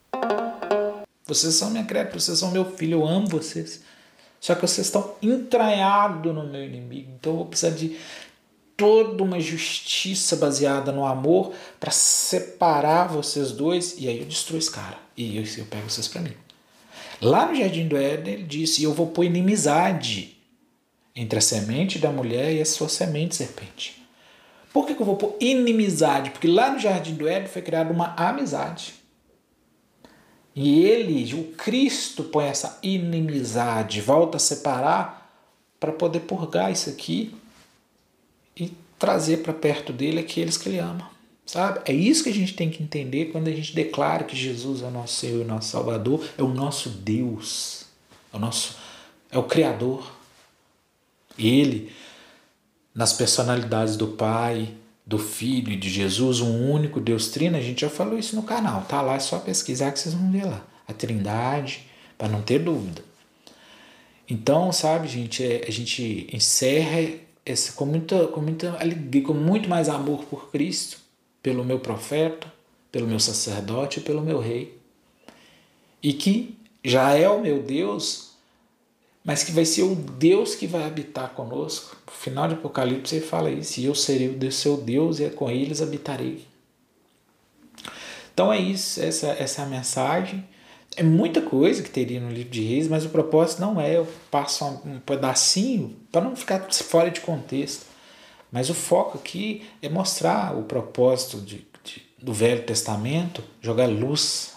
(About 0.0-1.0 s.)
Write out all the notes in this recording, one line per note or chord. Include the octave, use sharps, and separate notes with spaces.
C4
A#3
G#3
A#3
F3
G#3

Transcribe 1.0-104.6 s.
Vocês são minha criatura, vocês são meu filho, eu amo vocês. Só que vocês estão entranhados no meu inimigo. Então eu vou precisar de toda uma justiça baseada no amor para separar vocês dois e aí eu destruo esse cara e eu, eu pego vocês para mim. Lá no Jardim do Éden ele disse: Eu vou pôr inimizade entre a semente da mulher e a sua semente serpente. Por que, que eu vou pôr inimizade? Porque lá no Jardim do Éden foi criada uma amizade. E ele, o Cristo, põe essa inimizade, volta a separar para poder purgar isso aqui trazer para perto dele aqueles que ele ama. Sabe? É isso que a gente tem que entender quando a gente declara que Jesus é o nosso Senhor e nosso Salvador, é o nosso Deus, é o nosso é o criador. Ele nas personalidades do Pai, do Filho e de Jesus, um único Deus Trino, a gente já falou isso no canal, tá lá, é só pesquisar que vocês vão ver lá. A Trindade, para não ter dúvida. Então, sabe, gente, é, a gente encerra esse, com, muita, com muita alegria, com muito mais amor por Cristo, pelo meu profeta, pelo meu sacerdote pelo meu rei. E que já é o meu Deus, mas que vai ser o Deus que vai habitar conosco. No final de Apocalipse ele fala isso, e eu serei o seu Deus e com eles habitarei. Então é isso, essa, essa é a mensagem. É muita coisa que teria no livro de Reis, mas o propósito não é eu passo um pedacinho para não ficar fora de contexto. Mas o foco aqui é mostrar o propósito de, de, do Velho Testamento, jogar luz